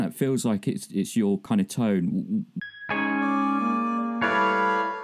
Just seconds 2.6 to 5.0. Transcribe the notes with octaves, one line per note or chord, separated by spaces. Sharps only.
G#6
G#3 C#4 D#4 G#4 C#5
D5
A#3
G3 A3 E4 B4 C#5 D5 F5 F#6